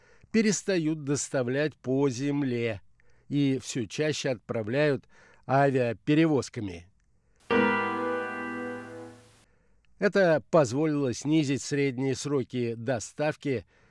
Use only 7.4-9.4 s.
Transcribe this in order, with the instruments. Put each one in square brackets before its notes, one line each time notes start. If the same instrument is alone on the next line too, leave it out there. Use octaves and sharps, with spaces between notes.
[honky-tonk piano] A2 G#3 B3 [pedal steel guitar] G4 B4 [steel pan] A#4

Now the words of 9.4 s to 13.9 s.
Это позволило снизить средние сроки доставки